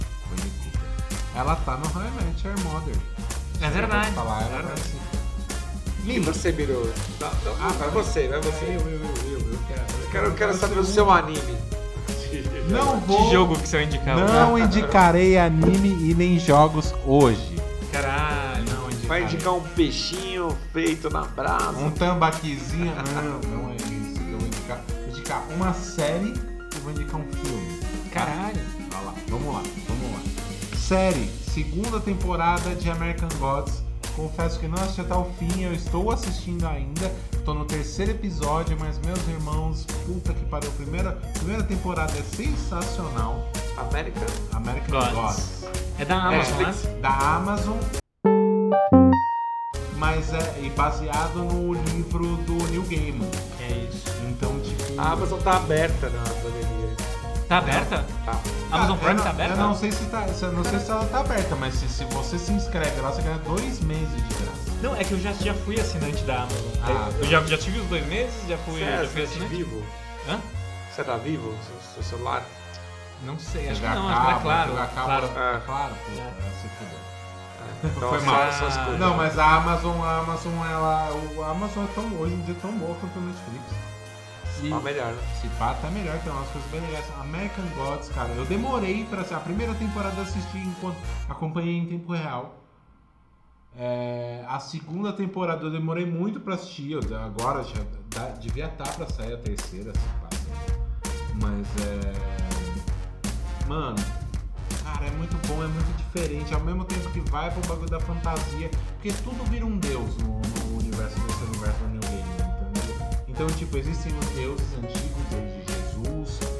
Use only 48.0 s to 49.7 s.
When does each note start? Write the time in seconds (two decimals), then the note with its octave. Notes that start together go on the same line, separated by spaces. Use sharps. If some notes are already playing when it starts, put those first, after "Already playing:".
48.25 G3 A4
48.72 D5 G5
48.92 F#2 C4
49.13 A#5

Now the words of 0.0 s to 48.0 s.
Winnie Cooper. Ela tá no Met Your Mother. É verdade. Falar, é ela verdade. tá assim. E você, não, Ah, vai você, vai você. Eu, eu, eu, eu, eu quero. Eu quero, saber o seu anime. Não vou. Que jogo que você vai indicar? Não indicarei anime e nem jogos hoje. Caralho. Não Vai indicarei. indicar um peixinho feito na brasa. Um tambaquizinho? Não, não é isso. Eu vou indicar, vou indicar uma série e vou indicar um filme. Caralho. Lá, vamos lá, vamos lá. Série, segunda temporada de American Gods. Confesso que não assisti até o fim, eu estou assistindo ainda. Tô no terceiro episódio, mas meus irmãos, puta que pariu. Primeira, primeira temporada é sensacional. América. American Gods. Gods. É da Amazon, Netflix. né? Da Amazon,